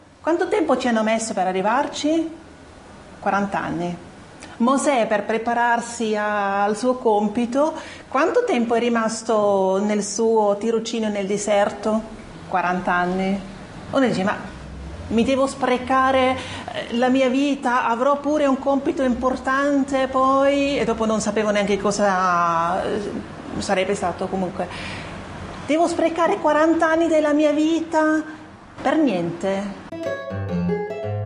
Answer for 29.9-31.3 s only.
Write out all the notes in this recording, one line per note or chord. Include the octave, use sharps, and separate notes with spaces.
E4
C#5
G2
F2
G#4
E5
G#2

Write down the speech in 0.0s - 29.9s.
Quanto tempo ci hanno messo per arrivarci? 40 anni. Mosè per prepararsi al suo compito, quanto tempo è rimasto nel suo tirocinio nel deserto? 40 anni. Uno dice, ma mi devo sprecare eh, la mia vita, avrò pure un compito importante poi, e dopo non sapevo neanche cosa eh, sarebbe stato comunque. Devo sprecare 40 anni della mia vita per niente,